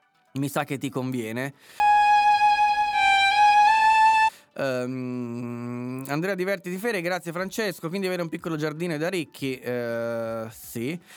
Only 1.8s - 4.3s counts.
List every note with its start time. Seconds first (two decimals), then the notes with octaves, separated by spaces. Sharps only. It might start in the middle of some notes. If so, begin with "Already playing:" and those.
Already playing: G#5
2.95 G5
3.31 G#5
3.66 A5